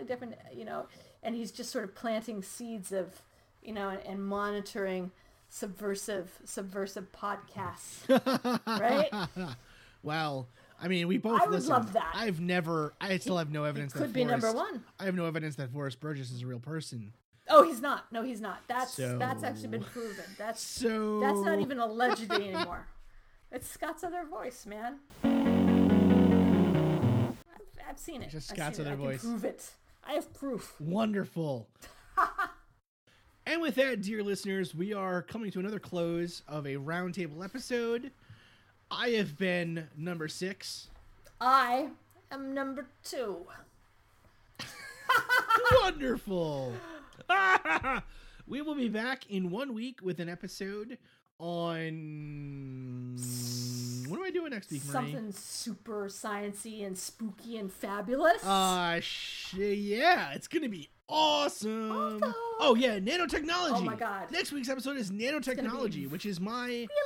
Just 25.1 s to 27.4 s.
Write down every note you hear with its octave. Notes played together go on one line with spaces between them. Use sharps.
A#3 C#4
F#2 A#3 C#4
A#3 C#4
G#3 B3
G#3 B3
F#3 A#3
A#3
F3 G#3
D#3 F#3
G#2 B2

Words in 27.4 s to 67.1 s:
I've, I've seen it. Just Scott's it. other I can voice. Prove it. I have proof. wonderful. and with that, dear listeners, we are coming to another close of a roundtable episode. I have been number six. I am number two. Wonderful. we will be back in one week with an episode on. What am I doing next week, Marie? Something super sciency and spooky and fabulous. Uh, sh- yeah, it's gonna be awesome. Oh yeah, nanotechnology. Oh my God. Next week's episode is nanotechnology, which is my really